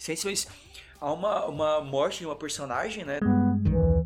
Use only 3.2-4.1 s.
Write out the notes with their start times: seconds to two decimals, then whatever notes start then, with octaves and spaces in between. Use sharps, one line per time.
3.22 G2 G3 G#3 B3
3.65 B1 F#2 D#3 E3
3.80 D#2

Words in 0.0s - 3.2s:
mas há uma, uma morte de uma personagem, né?